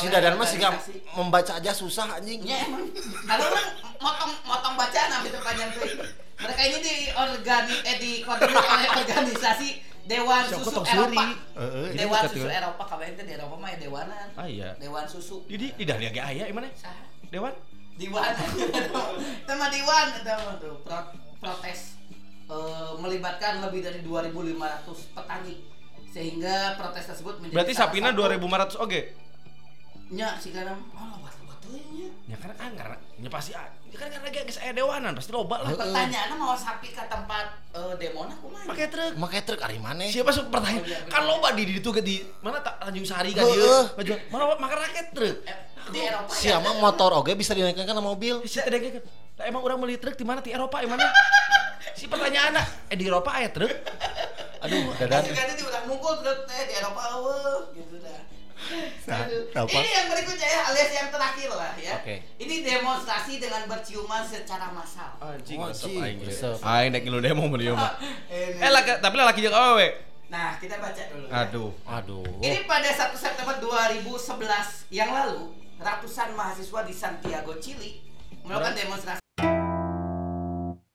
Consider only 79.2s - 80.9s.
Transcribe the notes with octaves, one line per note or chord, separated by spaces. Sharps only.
F2 E4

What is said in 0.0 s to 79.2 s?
Si dadan mah sih organisasi- membaca aja susah anjing. Ya emang, karena orang motong motong bacaan sampai itu panjang tuh. Mereka ini diorgani eh dikoordinir oleh organisasi Dewan Siapa Susu Eropa. Heeh. Jadi Dewan Susu ya. Eropa kabarnya itu di Eropa mah ya dewanan. Ah iya. Dewan Susu. Di di dahlia ge aya mana? Saha? Dewan. Diwan. Tema Diwan itu mah tuh pro- protes eh, melibatkan lebih dari 2.500 petani sehingga protes tersebut menjadi Berarti sapina satu- 2500 oge. nya sih karena oh. Ya kan kan karena ya pasti ah, ya kan karena geus aya dewanan pasti loba lah. Pertanyaannya mau sapi ke tempat eh, demona kumaha? Pakai truk. Make truk ari mana? Siapa sok pertanyaan? Oh, iya. Kan loba di di itu ke di mana tak Tanjung Sari kan dia. Mana makan raket truk. Eh, di Eropa ya. Siapa motor oge bisa dinaikkan ke mobil. Si kan. Lah emang orang beli truk di mana di Eropa di mana? Si pertanyaan eh di Eropa aya truk. Aduh, dadan. Kan itu udah mungkul terus teh di Eropa eueuh gitu. Nah, apa? Ini yang berikutnya ya alias yang terakhir lah ya. Oke. Ini demonstrasi dengan berciuman secara massal. Anjing, Oh, aing. Aing nek lu demo mun dieu mah. Eh laki, tapi laki jeung awewe. Nah, kita baca dulu. ya. Aduh. Aduh. Ini pada 1 September 2011 yang lalu, ratusan mahasiswa di Santiago, Chili melakukan demonstrasi